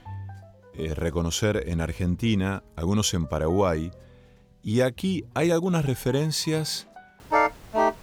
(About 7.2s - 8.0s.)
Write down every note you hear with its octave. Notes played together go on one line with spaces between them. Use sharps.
D#4 A4 D5 F5
A3 D#4 G4